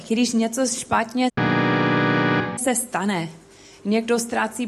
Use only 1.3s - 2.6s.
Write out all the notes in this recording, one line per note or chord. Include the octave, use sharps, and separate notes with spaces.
B2 D#3 F#3 A#3 D4 G#4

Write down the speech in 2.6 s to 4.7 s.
se stane, někdo ztrácí